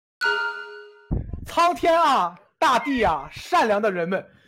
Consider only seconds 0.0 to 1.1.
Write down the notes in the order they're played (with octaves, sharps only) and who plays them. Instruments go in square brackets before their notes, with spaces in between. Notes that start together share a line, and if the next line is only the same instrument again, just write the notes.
[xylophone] G#4 A#5 F6 F#6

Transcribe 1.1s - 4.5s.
苍天啊，大地啊，善良的人们，